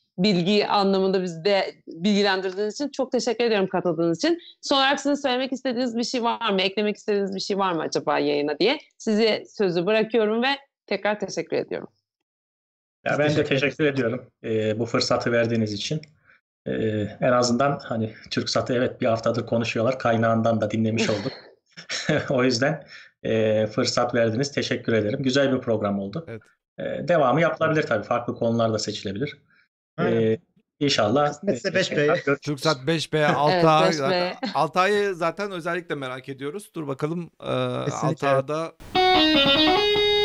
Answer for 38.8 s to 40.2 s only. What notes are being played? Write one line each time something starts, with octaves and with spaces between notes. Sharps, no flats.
F#4
D#4
C#4
C#4
D#4
F#4
G#4
G#4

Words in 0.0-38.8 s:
bilgi anlamında bizi de bilgilendirdiğiniz için çok teşekkür ediyorum katıldığınız için. Son olarak sizin söylemek istediğiniz bir şey var mı? Eklemek istediğiniz bir şey var mı acaba yayına diye size sözü bırakıyorum ve tekrar teşekkür ediyorum. Ya Biz ben de teşekkür ediyorum e, bu fırsatı verdiğiniz için. E, en azından hani TürkSat'ı evet bir haftadır konuşuyorlar. Kaynağından da dinlemiş olduk. o yüzden e, fırsat verdiniz. Teşekkür ederim. Güzel bir program oldu. Evet. E, devamı yapılabilir tabii. Farklı konular da seçilebilir. Aynen. E, inşallah. Kısmetse e, 5 tekrar B'ye. görüşürüz. TürkSat 5B, Altağ. Evet, 5B. Altağ'ı zaten özellikle merak ediyoruz. Dur bakalım e, Altağ'da